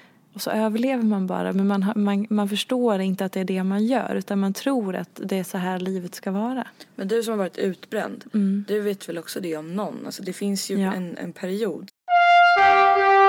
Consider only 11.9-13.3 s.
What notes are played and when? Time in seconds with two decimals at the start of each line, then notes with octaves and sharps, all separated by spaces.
12.09 F5
12.57 G4
12.94 G4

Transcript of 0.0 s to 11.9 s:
och så överlever man bara men man, man, man förstår inte att det är det man gör utan man tror att det är så här livet ska vara. Men du som har varit utbränd, du vet väl också det om någon? Alltså det finns ju Ja. en, en period